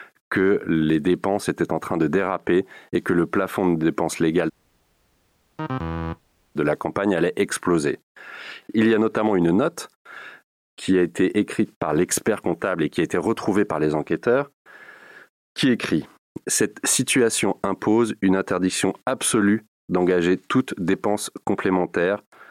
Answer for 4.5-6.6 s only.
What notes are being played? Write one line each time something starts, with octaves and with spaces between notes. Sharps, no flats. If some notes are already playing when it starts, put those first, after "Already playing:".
D#3
C3
E2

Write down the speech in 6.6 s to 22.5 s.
de la campagne allait exploser. Il y a notamment une note qui a été écrite par l'expert comptable et qui a été retrouvée par les enquêteurs, qui écrit Cette situation impose une interdiction absolue d'engager toute dépense complémentaire